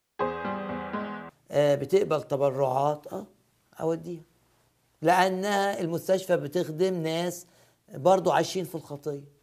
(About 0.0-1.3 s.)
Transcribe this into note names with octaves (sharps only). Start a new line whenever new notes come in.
E2 G#4 C5
G3
E2
G#3